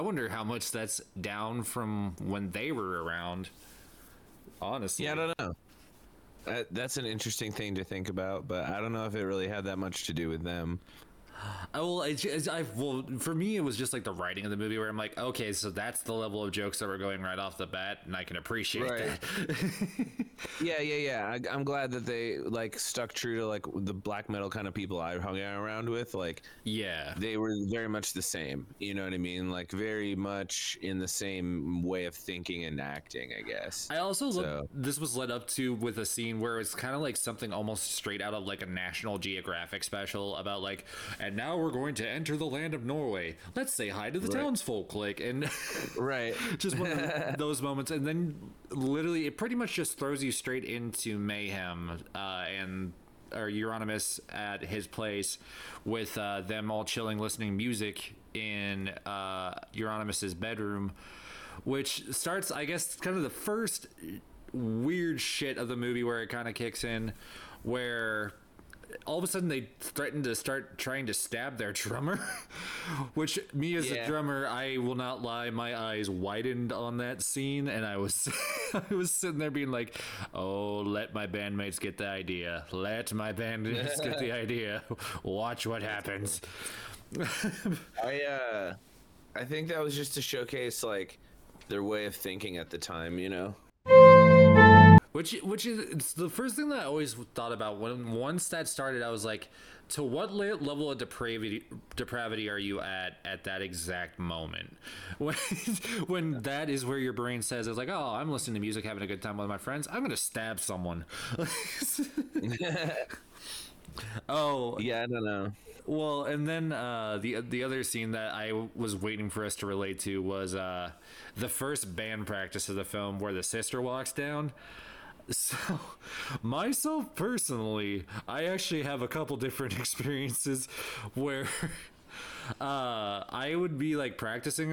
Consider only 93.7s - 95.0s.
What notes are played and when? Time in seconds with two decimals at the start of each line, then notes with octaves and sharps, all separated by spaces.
93.89 G2 E3 A3 C5
94.56 A4